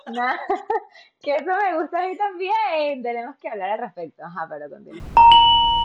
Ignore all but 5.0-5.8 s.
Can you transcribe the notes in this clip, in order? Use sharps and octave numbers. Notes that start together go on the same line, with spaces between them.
A#5
F#7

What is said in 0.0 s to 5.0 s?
que eso me gusta a mí también. Tenemos que hablar al respecto. Ajá, pero continúa.